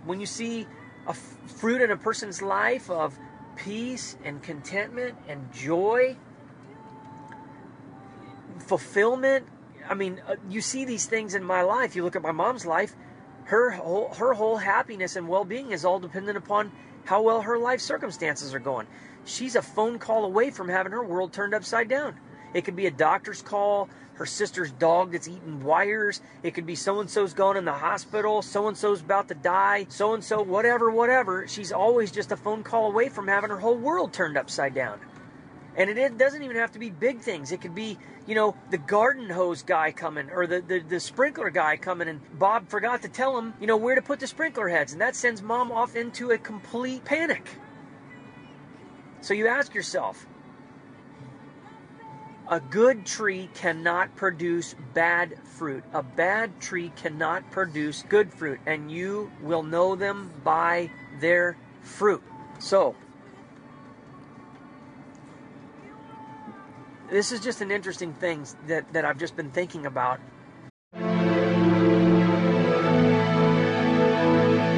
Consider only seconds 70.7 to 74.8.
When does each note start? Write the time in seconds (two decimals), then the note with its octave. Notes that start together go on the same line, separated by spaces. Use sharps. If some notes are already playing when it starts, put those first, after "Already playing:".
70.91 A2 F3 A3 E4
72.44 A2 E3 B3 E4 A4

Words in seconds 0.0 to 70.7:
When you see a f- fruit in a person's life of peace and contentment and joy, fulfillment. I mean, uh, you see these things in my life. You look at my mom's life. Her whole, her whole happiness and well-being is all dependent upon how well her life circumstances are going. She's a phone call away from having her world turned upside down. It could be a doctor's call, her sister's dog that's eating wires. It could be so and so's gone in the hospital, so and so's about to die, so and so, whatever, whatever. She's always just a phone call away from having her whole world turned upside down. And it doesn't even have to be big things. It could be, you know, the garden hose guy coming or the, the, the, sprinkler guy coming and Bob forgot to tell him, you know, where to put the sprinkler heads. And that sends mom off into a complete panic. So you ask yourself, a good tree cannot produce bad fruit. A bad tree cannot produce good fruit. And you will know them by their fruit. So, this is just an interesting thing that, that I've just been thinking about.